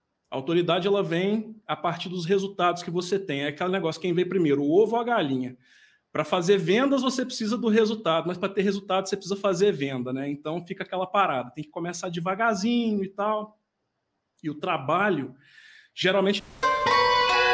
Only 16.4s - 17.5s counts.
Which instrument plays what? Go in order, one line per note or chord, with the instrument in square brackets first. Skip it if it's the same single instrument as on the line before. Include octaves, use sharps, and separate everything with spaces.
[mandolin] C5 D5
[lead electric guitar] B4 [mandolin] A#5 C#6
[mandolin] F#4 G#5